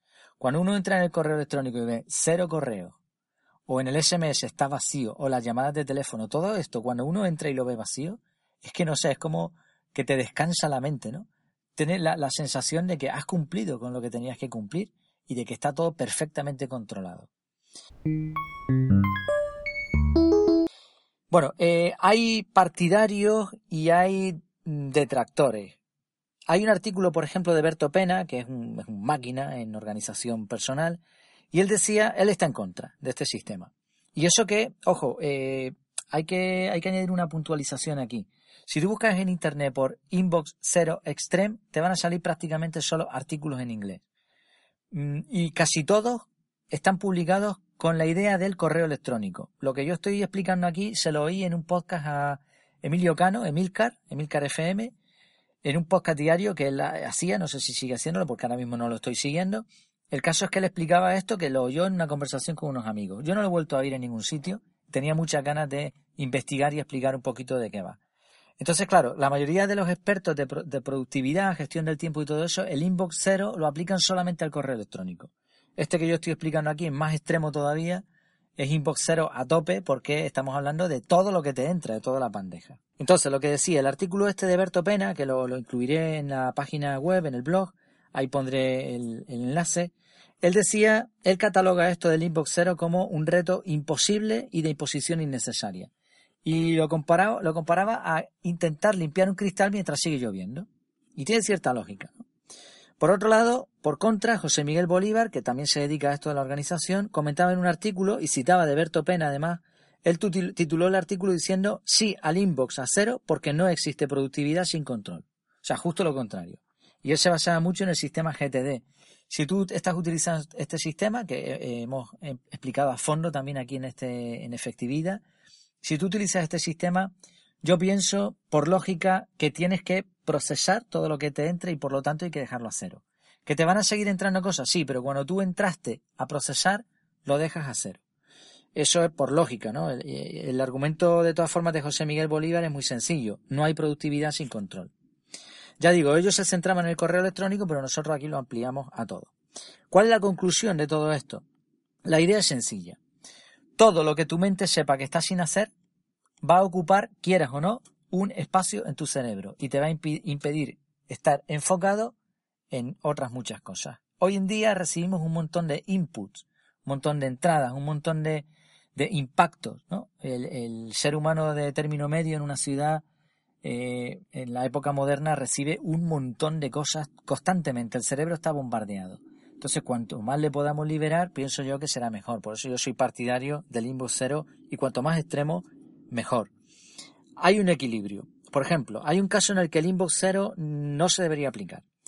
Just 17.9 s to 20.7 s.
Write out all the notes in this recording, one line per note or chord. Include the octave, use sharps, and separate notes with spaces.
D#3
C#6
C3
G2
C6
G#6
D5
C#7
D2
E4
G#4
E4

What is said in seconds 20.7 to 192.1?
Bueno, eh, hay partidarios y hay detractores. Hay un artículo, por ejemplo, de Berto Pena, que es un, máquina en organización personal, y él decía, él está en contra de este sistema. Y eso que, ojo, eh, hay, que, hay que añadir una puntualización aquí. Si tú buscas en internet por Inbox Zero Extreme, te van a salir prácticamente solo artículos en inglés. Mm, y casi todos están publicados con la idea del correo electrónico. Lo que yo estoy explicando aquí se lo oí en un podcast a Emilio Cano, Emilcar, Emilcar FM, en un podcast diario que él hacía, no sé si sigue haciéndolo porque ahora mismo no lo estoy siguiendo. El caso es que él explicaba esto que lo oyó en una conversación con unos amigos. Yo no lo he vuelto a oír en ningún sitio. Tenía muchas ganas de investigar y explicar un poquito de qué va. Entonces, claro, la mayoría de los expertos de, de productividad, gestión del tiempo y todo eso, el inbox cero lo aplican solamente al correo electrónico. Este que yo estoy explicando aquí es más extremo todavía, es inbox cero a tope porque estamos hablando de todo lo que te entra, de toda la bandeja. Entonces, lo que decía, el artículo este de Berto Pena, que lo, incluiré en la página web, en el blog, ahí pondré el, enlace, él decía, él cataloga esto del inbox cero como un reto imposible y de imposición innecesaria. Y lo comparaba, lo comparaba a intentar limpiar un cristal mientras sigue lloviendo. Y tiene cierta lógica. Por otro lado, por contra, José Miguel Bolívar, que también se dedica a esto de la organización, comentaba en un artículo y citaba de Berto Pena además, él tituló el artículo diciendo sí al inbox a cero porque no existe productividad sin control. O sea, justo lo contrario. Y él se basaba mucho en el sistema GTD. Si tú estás utilizando este sistema, que eh, eh, hemos eh, explicado a fondo también aquí en, este, en efectividad, si tú utilizas este sistema, yo pienso, por lógica, que tienes que procesar todo lo que te entre y por lo tanto hay que dejarlo a cero. ¿Que te van a seguir entrando cosas? Sí, pero cuando tú entraste a procesar, lo dejas a cero. Eso es por lógica, ¿no? El, el, argumento de todas formas de José Miguel Bolívar es muy sencillo. No hay productividad sin control. Ya digo, ellos se centraban en el correo electrónico, pero nosotros aquí lo ampliamos a todo. ¿Cuál es la conclusión de todo esto? La idea es sencilla. Todo lo que tu mente sepa que está sin hacer va a ocupar, quieras o no, un espacio en tu cerebro y te va a impedir estar enfocado en otras muchas cosas. Hoy en día recibimos un montón de inputs, un montón de entradas, un montón de, de impactos. ¿no? El, el, ser humano de término medio en una ciudad eh, en la época moderna recibe un montón de cosas constantemente. El cerebro está bombardeado. Entonces, cuanto más le podamos liberar, pienso yo que será mejor. Por eso yo soy partidario del inbox cero y cuanto más extremo, mejor. Hay un equilibrio. Por ejemplo, hay un caso en el que el inbox cero no se debería aplicar.